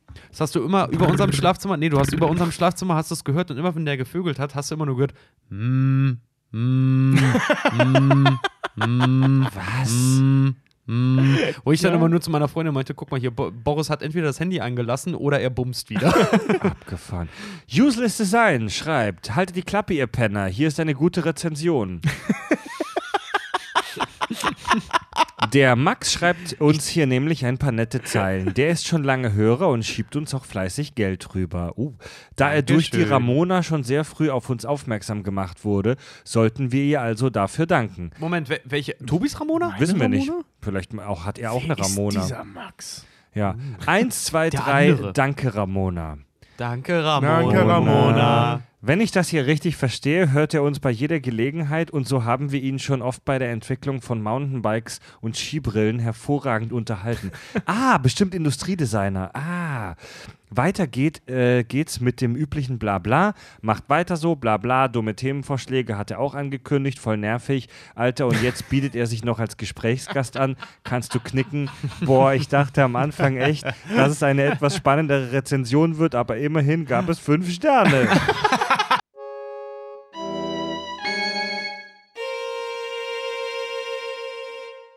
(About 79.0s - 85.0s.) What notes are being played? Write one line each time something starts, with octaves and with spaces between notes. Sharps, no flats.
G#4 C#5
E2 G3 E4 B5
G3 G#3 G#5 C#7
A#4 C5